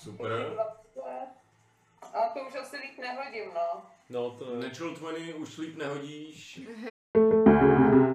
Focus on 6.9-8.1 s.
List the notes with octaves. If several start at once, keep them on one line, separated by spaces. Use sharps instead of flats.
A3
A3
D2
C#3
C3
C3